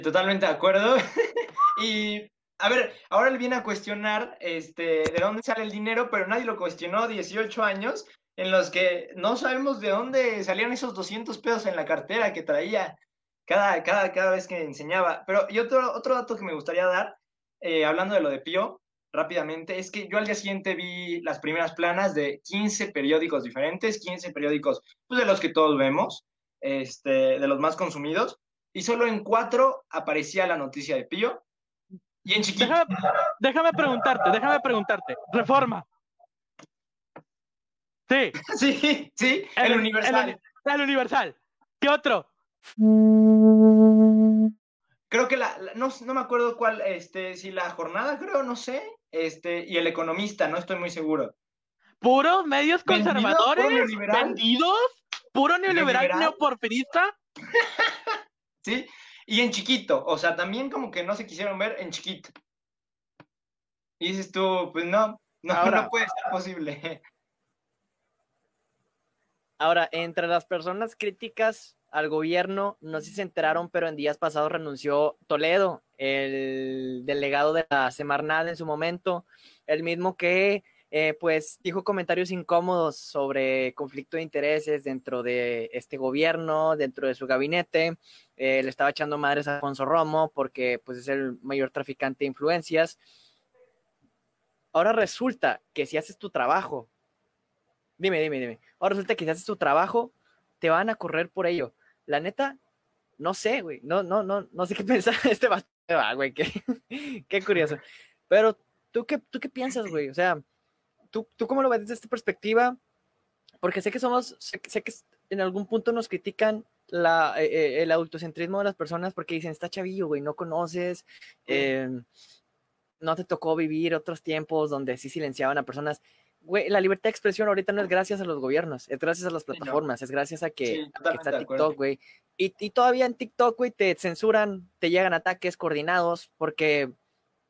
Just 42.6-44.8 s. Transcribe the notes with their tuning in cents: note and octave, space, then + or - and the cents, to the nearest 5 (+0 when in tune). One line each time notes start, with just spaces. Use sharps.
A3 -15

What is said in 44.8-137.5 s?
Creo que la, no, no, me acuerdo cuál, este, si la jornada, creo, no sé, este, y el economista, no estoy muy seguro. ¿Puros medios conservadores? ¿Vendidos? ¿Puro neoliberal, neoporfirista? sí, y en chiquito, o sea, también como que no se quisieron ver en chiquito. Y dices tú, pues no, no, Ahora, no puede ser posible. Ahora, entre las personas críticas al gobierno, no sé si se enteraron, pero en días pasados renunció Toledo, el delegado de la Semarnat en su momento, el mismo que eh, pues dijo comentarios incómodos sobre conflicto de intereses dentro de este gobierno, dentro de su gabinete. Eh, le estaba echando madres a Alfonso Romo porque pues es el mayor traficante de influencias. Ahora resulta que si haces tu trabajo, dime, dime, dime, ahora resulta que si haces tu trabajo, te van a correr por ello. La neta, no sé, güey, no, no, no, no sé qué pensar este va, güey, qué, qué curioso. Pero, ¿tú qué, ¿tú qué piensas, güey? O sea, ¿tú, ¿tú cómo lo ves desde esta perspectiva? Porque sé que somos, sé, que en algún punto nos critican la, eh, eh, el adultocentrismo de las personas porque dicen, está chavillo, güey, no conoces, eh, no te tocó vivir otros tiempos donde sí silenciaban a personas. Güey, la libertad de expresión ahorita no es gracias a los gobiernos, es gracias a las plataformas, es gracias a que, está TikTok, güey. Y, y, todavía en TikTok, güey, te censuran, te llegan ataques coordinados porque